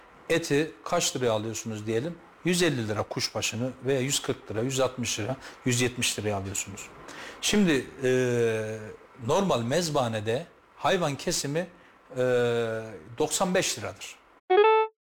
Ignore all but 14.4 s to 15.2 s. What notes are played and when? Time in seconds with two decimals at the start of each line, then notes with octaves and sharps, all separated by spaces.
14.50 F#4
14.57 G#4
14.64 A4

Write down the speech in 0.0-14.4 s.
Eti kaç liraya alıyorsunuz diyelim. 150 lira kuşbaşını veya 140 lira, 160 lira, 170 liraya alıyorsunuz. Şimdi e, normal mezbanede hayvan kesimi e, 95 liradır.